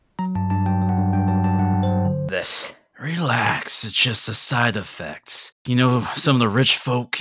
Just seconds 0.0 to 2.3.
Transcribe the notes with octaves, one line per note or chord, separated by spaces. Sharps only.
F#3 A#5
G2 A5
G2 A5
F#3 G5
F#3
F#5
G2
G2 G5
F#3 A5
F#3 A5
G2 F#5
G2
C5
F#3
D3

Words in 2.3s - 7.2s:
this? Relax, it's just a side effect. You know, some of the rich folk